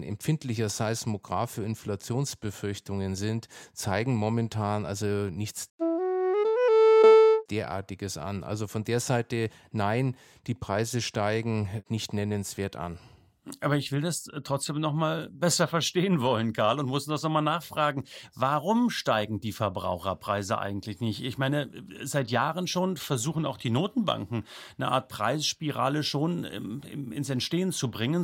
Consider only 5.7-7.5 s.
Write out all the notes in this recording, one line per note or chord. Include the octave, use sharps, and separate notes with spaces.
E4
F#4
G#4
A4
B4
A4
A4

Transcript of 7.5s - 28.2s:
derartiges an. Also von der Seite nein, die Preise steigen nicht nennenswert an. Aber ich will das äh, trotzdem noch mal besser verstehen wollen, Karl, und muss das noch mal nachfragen. Warum steigen die Verbraucherpreise eigentlich nicht? Ich meine, seit Jahren schon versuchen auch die Notenbanken eine Art Preisspirale schon im, ins Entstehen zu bringen.